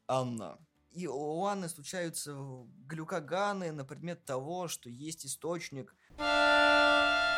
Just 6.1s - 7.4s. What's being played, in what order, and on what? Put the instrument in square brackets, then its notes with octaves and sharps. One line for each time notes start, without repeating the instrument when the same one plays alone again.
[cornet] D4 [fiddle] E5 F5